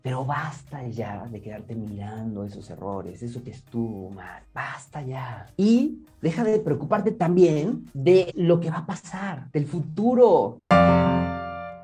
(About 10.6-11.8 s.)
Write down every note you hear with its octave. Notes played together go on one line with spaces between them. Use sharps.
F2 D5 F5
C3
F2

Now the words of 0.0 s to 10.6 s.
Pero basta ya de quedarte mirando esos errores, eso que estuvo mal. Basta ya. Y deja de preocuparte también de lo que va a pasar, del futuro.